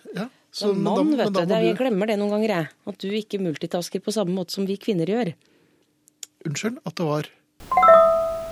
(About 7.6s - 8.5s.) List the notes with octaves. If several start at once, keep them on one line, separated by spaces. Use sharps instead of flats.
C6
F#5
E6
E5
D#6